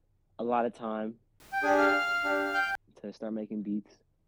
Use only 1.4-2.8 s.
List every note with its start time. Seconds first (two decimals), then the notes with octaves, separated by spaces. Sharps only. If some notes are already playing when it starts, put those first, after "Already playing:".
1.52 G5
1.63 D4 G4 G#4 G#5
1.78 F5 F6
2.24 D4 G4
2.54 G5 G6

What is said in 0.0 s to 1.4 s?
a lot of time